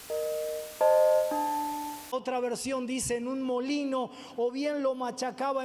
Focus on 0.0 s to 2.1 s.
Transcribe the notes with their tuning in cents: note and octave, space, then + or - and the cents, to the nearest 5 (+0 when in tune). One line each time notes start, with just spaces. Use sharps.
A#4 -5 D#5 -20
C5 +0 D#5 -20 A5 +5
D4 +10 A5 +0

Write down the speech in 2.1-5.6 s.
otra versión dice en un molino o bien lo machacaba